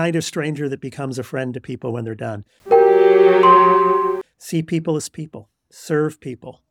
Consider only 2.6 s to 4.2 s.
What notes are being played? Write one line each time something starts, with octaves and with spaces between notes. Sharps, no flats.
F#3 G4 A#4 G5
C6